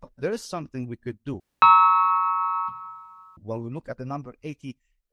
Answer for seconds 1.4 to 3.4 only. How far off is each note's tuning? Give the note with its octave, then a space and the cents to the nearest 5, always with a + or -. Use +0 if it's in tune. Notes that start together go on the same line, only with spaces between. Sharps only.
A#5 +0 C#6 +0 E6 -30